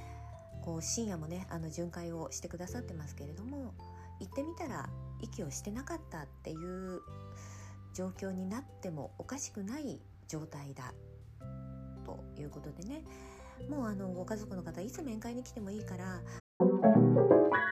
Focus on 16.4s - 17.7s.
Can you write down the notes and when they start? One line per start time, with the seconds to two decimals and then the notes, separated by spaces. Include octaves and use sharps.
16.60 F#3 G3 B3 C5
16.82 G#3 A3 C#5 F5 G5
16.95 B2 D#3 G3
17.16 G4 G#4 A#4 C5 C#5
17.31 D#4 E4 F#4 G#4 C5 D5
17.52 B5 C#6 F#6 G#6 A#6 B6